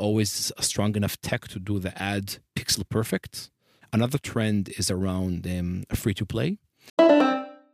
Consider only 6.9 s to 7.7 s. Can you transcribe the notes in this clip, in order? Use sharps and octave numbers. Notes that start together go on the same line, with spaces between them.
E4
D4
C4